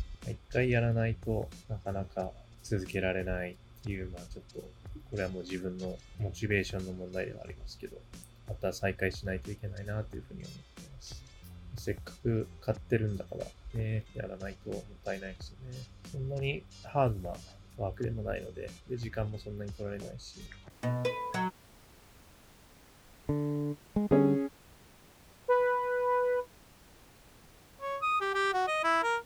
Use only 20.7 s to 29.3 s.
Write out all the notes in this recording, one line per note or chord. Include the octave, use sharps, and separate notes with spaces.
B2
B4
F#3
D3
G#3
D3 G3 C#4 G#4
B4
C#5
D#6
G4
G4
F#4
D#5
E4
A#4